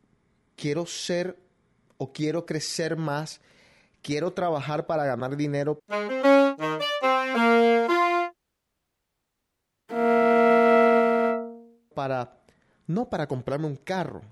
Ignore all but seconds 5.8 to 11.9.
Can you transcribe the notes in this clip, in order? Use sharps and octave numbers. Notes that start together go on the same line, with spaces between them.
G#3
C4
C#4
D#3
D5
C4
A#3
F4
A#3 E5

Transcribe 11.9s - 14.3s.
para no para comprarme un carro,